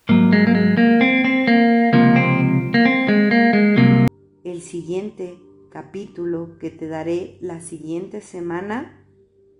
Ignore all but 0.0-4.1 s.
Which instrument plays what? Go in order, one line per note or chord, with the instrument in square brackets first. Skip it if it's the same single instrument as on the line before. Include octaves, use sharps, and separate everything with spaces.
[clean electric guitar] G#2 F#3 A#3
G#3
A#3
G#3
A#3
C4
C4
A#3
C#2 C3 F3 A#3
C4
A#3
C4
G#3
A#3
G#3
C2 C3 F#3 A#3